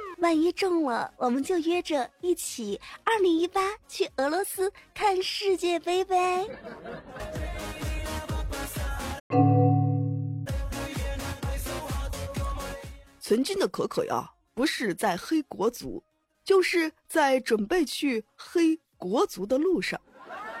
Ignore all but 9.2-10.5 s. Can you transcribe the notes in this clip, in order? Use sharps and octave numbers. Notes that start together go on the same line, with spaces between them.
A2 D3 C#4 D4 B4 F#5